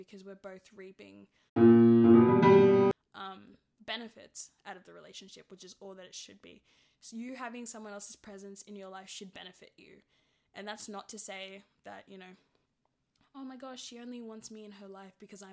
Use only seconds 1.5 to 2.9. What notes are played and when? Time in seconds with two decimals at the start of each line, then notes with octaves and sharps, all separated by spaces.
1.56 A#2
2.04 A#2
2.14 B2
2.28 G3
2.42 G3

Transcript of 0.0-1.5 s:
because we're both reaping